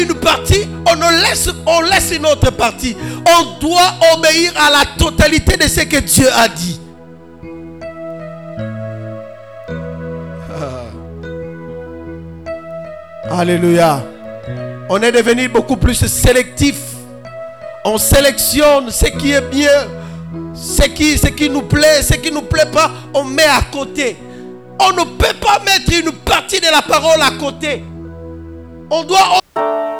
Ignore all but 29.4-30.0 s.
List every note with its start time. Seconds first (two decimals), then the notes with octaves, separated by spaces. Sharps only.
29.56 A3 D4 G5 A#5